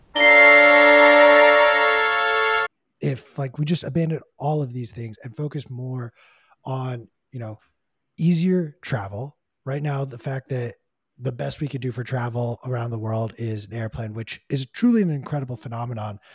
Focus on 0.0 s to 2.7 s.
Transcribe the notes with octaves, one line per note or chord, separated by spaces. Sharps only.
D4 A4 C#5 F5 A#5 C7 G7